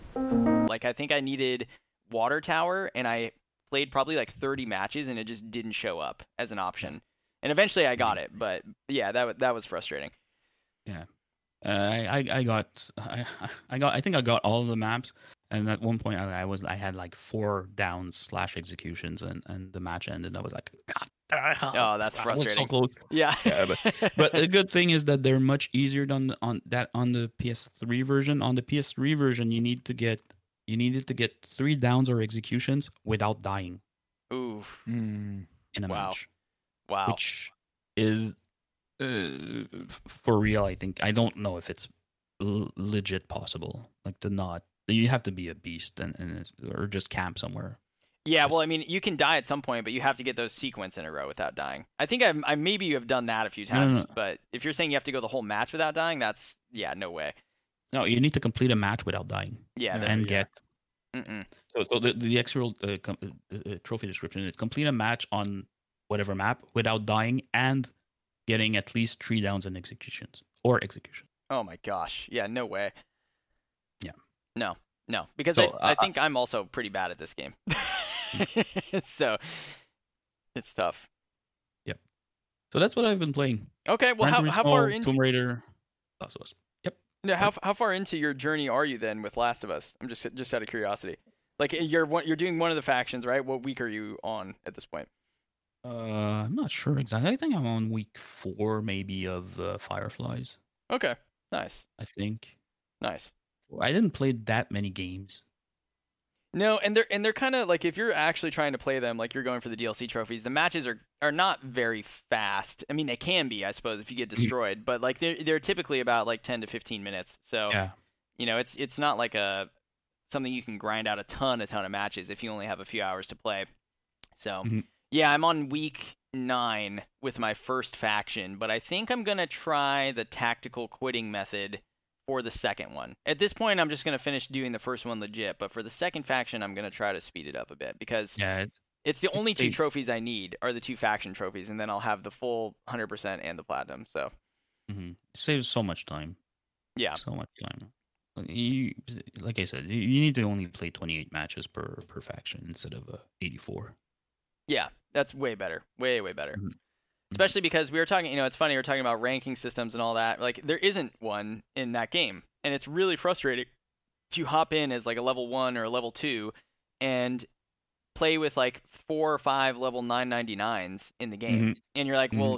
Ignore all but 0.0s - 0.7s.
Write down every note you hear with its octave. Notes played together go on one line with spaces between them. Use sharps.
C4
A#2
D#4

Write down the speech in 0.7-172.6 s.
Like I think I needed Water Tower, and I played probably like 30 matches, and it just didn't show up as an option. And eventually, I got it, but yeah, that that was frustrating. Uh, I, I I got I, I got I think I got all of the maps, and at one point I, I was I had like four downs slash executions, and and the match ended. and I was like, God, Oh, that's I was so frustrating. close. Yeah, Yeah, But the good thing is that they're much easier than on that on the PS3 version. On the PS3 version, you need to get you needed to get three downs or executions without dying Oof. Mm. in a Wow. match, Wow. which is uh, for real. I think I don't know if it's l- legit possible. Like to not you have to be a beast and, and it's, or just camp somewhere. Yeah, well, I mean, you can die at some point, but you have to get those sequence in a row without dying. I think I, I maybe you have done that a few No, no, times, no. but if you're saying you have to go the whole match without dying, that's yeah, no way. No, you need to complete a match without dying Yeah, and get Mm-mm. So, so the, the actual uh, com- uh, uh, trophy description is complete a match on whatever map without dying and getting at least three downs and executions or execution. Oh my gosh. Yeah, no way. Yeah. No, no, because So, I, I uh, think I'm also pretty bad at this game. so it's tough. Yep. So that's what I've been playing. Okay, well, Gran how, how far into Tomb Raider, Last of Us. How how far into your journey are you then with Last of Us? I'm just just out of curiosity. Like you're one, you're doing one of the factions, right? What week are you on at this point? Uh, I'm not sure exactly. I think I'm on week four, maybe of uh, Fireflies. Okay, nice, I think nice. I didn't play that many games. No, and they're and they're kind of like if you're actually trying to play them, like you're going for the DLC trophies. The matches are are not very fast. I mean, they can be, I suppose, if you get destroyed, but like they're they're typically about like ten to fifteen minutes. So Yeah, you know, it's it's not like a something you can grind out a ton a ton of matches if you only have a few hours to play. So Mhm. yeah, I'm on week nine with my first faction, but I think I'm gonna try the tactical quitting method for the second one. At this point, I'm just gonna finish doing the first one legit, but for the second faction, I'm gonna try to speed it up a bit because yeah. it's the only two trophies I need are the two faction trophies, and then I'll have the full 100% and the platinum. So hmm saves so much time. yeah, so much time. Like, You, like I said, you need to only play 28 matches per per faction instead of uh, 84. Yeah, that's way better. Way, way better. Mhm. Especially because we were talking, you know, it's funny, we are talking about ranking systems and all that. Like, there isn't one in that game. And it's really frustrating to hop in as like a level one or a level two and play with like four or five level 999s in the game. Mm-hmm. And you're like, well, mm-hmm.